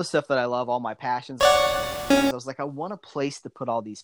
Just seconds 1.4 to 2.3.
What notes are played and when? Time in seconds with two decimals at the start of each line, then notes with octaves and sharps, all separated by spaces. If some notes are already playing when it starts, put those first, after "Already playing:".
1.41 C#5 D5 F#5
2.10 C#4